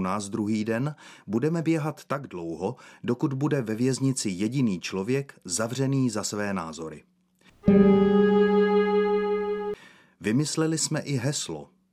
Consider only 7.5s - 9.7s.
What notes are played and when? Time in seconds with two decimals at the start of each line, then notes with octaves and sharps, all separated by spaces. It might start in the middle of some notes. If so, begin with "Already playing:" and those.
7.68 G3 G#4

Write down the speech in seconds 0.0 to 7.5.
nás druhý den, budeme běhat tak dlouho, dokud bude ve věznici jediný člověk zavřený za své názory.